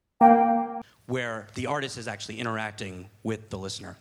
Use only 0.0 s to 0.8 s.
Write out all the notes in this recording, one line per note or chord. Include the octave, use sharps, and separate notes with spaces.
A#3 G5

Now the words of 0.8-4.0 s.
where the artist is actually interacting with the listener.